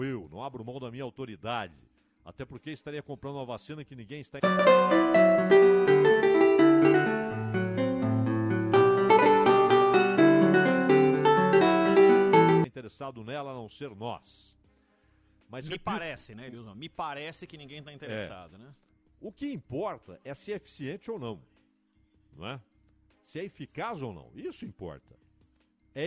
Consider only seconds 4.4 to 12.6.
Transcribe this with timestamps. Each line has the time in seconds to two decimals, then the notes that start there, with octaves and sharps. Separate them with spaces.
4.43 F#3 D5
4.59 D5
4.67 B3 C5
4.91 E4 D5
5.14 F#3 E5
5.38 F#3
5.51 G4
5.62 B3
5.87 D3 G4
6.05 A4
6.10 A3
6.23 G4
6.34 E4
6.41 G4
6.59 D3 E4
6.82 D3 G4
6.94 F#4
7.06 A3
7.31 A2
7.54 F#3
7.78 C4
8.02 A2
8.26 A2
8.50 F#3
8.74 B2 G4
8.97 G3
9.10 A4
9.19 B4
9.22 D4 A4
9.46 B2 G4
9.70 B2 G4
9.93 G3 F#4
10.18 D3 E4
10.41 F#3
10.54 F#4
10.65 C4
10.89 D3 G4
11.14 D3
11.25 A4
11.37 F#3
11.53 G4
11.61 E4 F#4
11.86 G3
11.97 G4
12.09 B3
12.33 E3 A4
12.49 G4